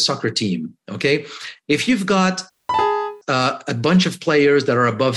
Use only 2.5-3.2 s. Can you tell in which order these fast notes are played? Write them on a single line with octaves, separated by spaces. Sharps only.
B5 A5 G#4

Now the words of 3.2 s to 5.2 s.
uh, a bunch of players that are above